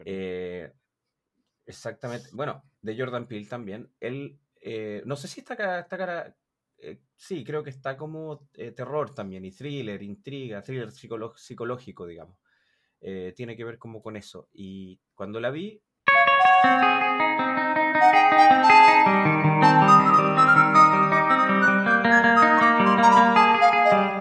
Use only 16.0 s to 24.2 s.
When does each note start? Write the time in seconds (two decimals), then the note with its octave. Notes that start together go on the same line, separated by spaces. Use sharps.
16.08 C#5
16.15 F5
16.27 C#5
16.39 F#5
16.45 C#5
16.64 C4
16.83 G#4
17.01 G#4
17.20 D#4
17.39 C4
17.57 D#4
17.76 D#4
17.95 D#4
18.01 F#5
18.13 G#4 G5
18.32 D#4
18.38 G5
18.51 C4
18.63 A5
18.70 G#4
18.88 D#4
19.06 G3
19.25 D#3
19.44 D#3
19.62 C4 A5
19.82 G3
19.88 D#6
20.00 D#3
20.05 E6
20.12 D#6
20.19 G3
20.37 C4 E6
20.47 F6
20.56 D#3 E6
20.74 D#4 D#6
20.93 G3
21.12 D#4 D6
21.29 C4 E6
21.37 D#6
21.49 G3
21.62 F#6
21.68 G3
21.86 A#3 G6
22.05 A#3
22.11 G#6
22.24 A#3
22.36 D#6
22.42 D#4
22.57 C#6
22.61 A#3 D6
22.80 G3
22.85 C6
22.98 A#3 A#5
23.11 B5
23.17 A#3
23.36 G#4 A5
23.54 G#4
23.61 F5
23.73 G#4
23.85 D#5
23.92 G3